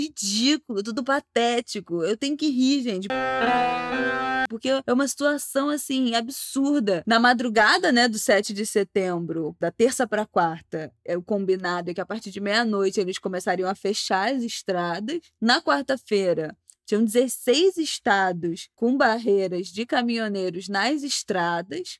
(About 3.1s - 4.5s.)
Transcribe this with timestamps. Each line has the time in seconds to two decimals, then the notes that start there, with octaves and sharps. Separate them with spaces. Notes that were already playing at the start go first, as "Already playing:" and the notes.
Already playing: C3 C4
3.40 A#3
3.46 E3 B3
3.92 C3 C4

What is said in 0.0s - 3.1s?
ridículo, tudo patético. Eu tenho que rir, gente,